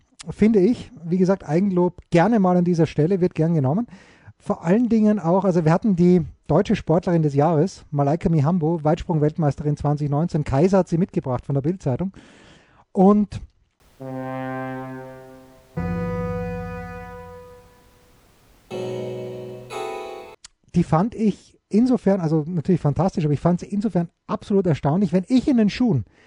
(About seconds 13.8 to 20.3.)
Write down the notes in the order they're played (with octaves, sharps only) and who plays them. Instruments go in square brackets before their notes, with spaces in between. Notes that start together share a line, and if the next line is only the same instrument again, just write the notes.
[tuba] C3
[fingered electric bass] G#1 F2 F3 [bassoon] B3
[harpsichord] G#2 B2 F#3
C4 E4 F#4 G#4 A4 B4